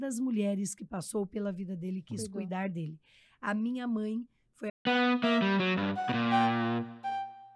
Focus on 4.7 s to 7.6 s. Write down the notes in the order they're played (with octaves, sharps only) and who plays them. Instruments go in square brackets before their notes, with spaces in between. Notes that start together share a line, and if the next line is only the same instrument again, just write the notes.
[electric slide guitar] B3 [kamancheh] F#5
[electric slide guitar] A#3 [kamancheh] E5
[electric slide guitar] G3
F#3
G2
[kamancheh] F#5
[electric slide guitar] B2
A#2
[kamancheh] G5
G5